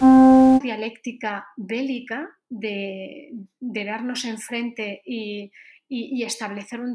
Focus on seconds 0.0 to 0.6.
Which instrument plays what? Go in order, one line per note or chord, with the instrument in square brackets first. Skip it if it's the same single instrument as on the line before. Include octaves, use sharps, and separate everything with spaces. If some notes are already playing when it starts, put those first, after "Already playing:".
Already playing: [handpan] C4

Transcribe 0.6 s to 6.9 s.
dialéctica bélica de, de darnos enfrente y, y, establecer un